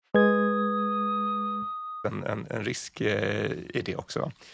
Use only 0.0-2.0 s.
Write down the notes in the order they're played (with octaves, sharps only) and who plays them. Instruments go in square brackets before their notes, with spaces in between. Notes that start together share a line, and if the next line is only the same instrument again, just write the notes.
[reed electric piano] G#3 G#6 [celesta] B4 [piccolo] D#6